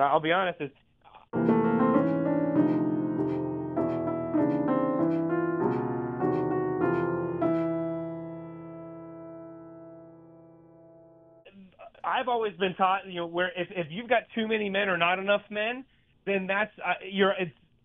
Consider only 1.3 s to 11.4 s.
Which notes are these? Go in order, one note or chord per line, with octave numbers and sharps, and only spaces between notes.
F2 C3 E3 A#3
A3
A#3
C4
G#2 E3 C#4
D4
D2 C3 F3 D#4
F2 C3 D#3
E2 B2 E4
E4
D#4
D#2 C#3 E3 D4
C4
G2 E3 E4
F4
C#2 B2
E2 C3 D#3 F#4
F#4
F2 C3 E3 F4
E3 E4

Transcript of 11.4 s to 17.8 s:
I've always been taught, you know, where if if you've got too many men or not enough men, then that's uh, you're it's